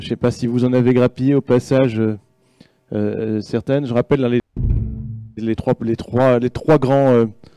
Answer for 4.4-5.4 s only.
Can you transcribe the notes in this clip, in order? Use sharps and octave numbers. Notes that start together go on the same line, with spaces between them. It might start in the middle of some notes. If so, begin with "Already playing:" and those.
B2
A2
C#3
A2